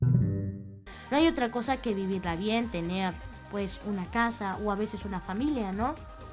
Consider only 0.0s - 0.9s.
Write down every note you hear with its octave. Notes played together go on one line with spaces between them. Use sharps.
B2
D#3
F#3
G2